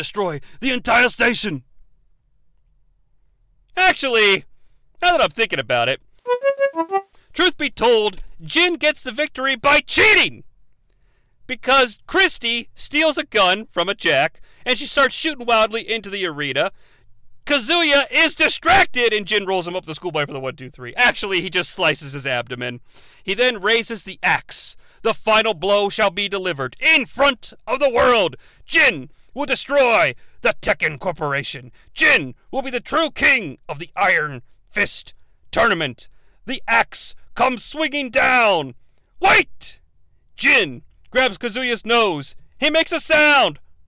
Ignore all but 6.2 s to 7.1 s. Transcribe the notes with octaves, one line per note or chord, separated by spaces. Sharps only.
B4
C#5
C#5
E4
G4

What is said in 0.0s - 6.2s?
destroy the entire station. Actually, now that I'm thinking about it,